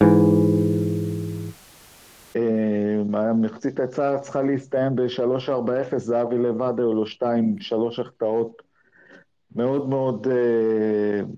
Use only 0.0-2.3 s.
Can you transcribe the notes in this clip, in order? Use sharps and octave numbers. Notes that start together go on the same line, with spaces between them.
G#2 E3